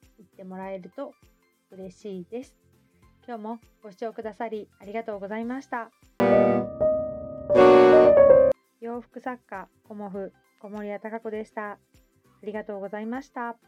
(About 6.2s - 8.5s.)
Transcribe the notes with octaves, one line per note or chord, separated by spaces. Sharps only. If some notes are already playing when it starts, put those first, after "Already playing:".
Already playing: A#2 G3 B3 D5
D#5
D#5
D5
B2 F#3 A#3 D4 F#4 C#5
D#5
D5
C#5
C5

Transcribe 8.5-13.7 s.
洋服作家コモフ小森屋隆子でした。ありがとうございました。